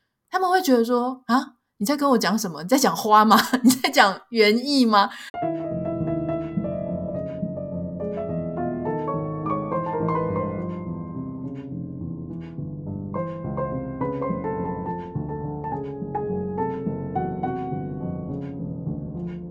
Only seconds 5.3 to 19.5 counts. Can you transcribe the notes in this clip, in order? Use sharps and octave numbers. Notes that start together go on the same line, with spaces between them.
F5
D#3 E4 E5
E5
D#5
F1
E4 E5
D#2
E4 E5
D3 E4 E5
F#1
D5
D#5
F2
D5
C#3 D#5
F#1
D5
F2
G#3 D5
E5
E2 D#5
B2 F4 F5
D#3 A4 A5
C#5 C#6
G#1
G#2 D6
C#5 C#6
E3 C5 C6
A5
A#4 A#5
A1
C6
B4 B5
G2
C5 C6
F3
E2
C3
C#3
F1
E2
E3
G1
G2
E3 C5 C6
C#2
C5 C6
C3
C#3 B4 B5
C5 C6
F#1
A4 A5
F2
A4 A5
F3 A4 A5
D2
A4 A5
D3
A5
C#3 G#4 G#5
F#1
G#4 G#5
F#2
C3 A4 A5
F#1
E2 F#4 F#5
C3 F#4 F#5
G1
F2
C#3
E1
D2
F3